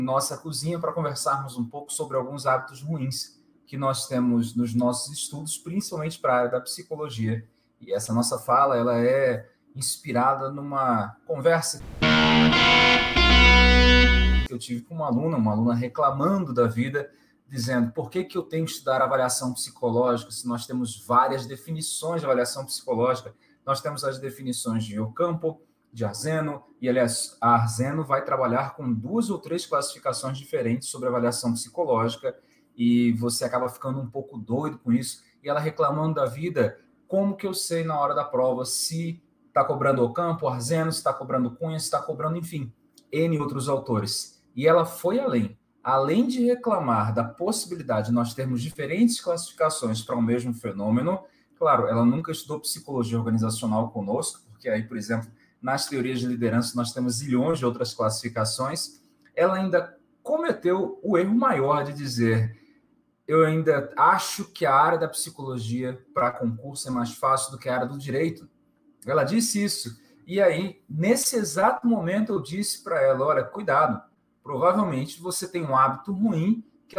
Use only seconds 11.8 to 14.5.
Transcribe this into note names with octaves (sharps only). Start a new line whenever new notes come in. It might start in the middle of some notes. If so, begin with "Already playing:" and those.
D#2
B3 F4
B1 F4
B3